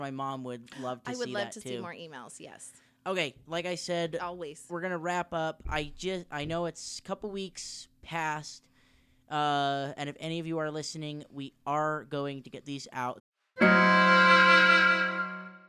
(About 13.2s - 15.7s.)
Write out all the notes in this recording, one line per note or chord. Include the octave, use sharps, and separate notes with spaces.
F#3 E4 C5 D#5 F6 C#7